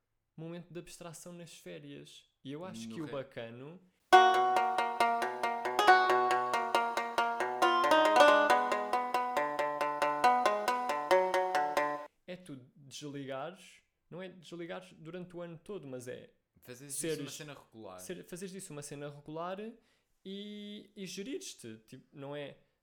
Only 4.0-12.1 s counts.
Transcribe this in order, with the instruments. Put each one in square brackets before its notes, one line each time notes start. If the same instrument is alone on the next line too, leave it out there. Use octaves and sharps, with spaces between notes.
[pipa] A#3 F#4
B2
A#3
A#3
A#3
B2
A#3
B2
G#4
B2 F#4
B2
B2
A#3
A#3
A#3
A#3
B2
B3 F4
D3
D#4
G#3
B3
D4
G#3
G#3 B3
G#3
B3
B3
D3
D3
D3
D3
B3
G#3
B3
D3
F#3
F#3
D3
D3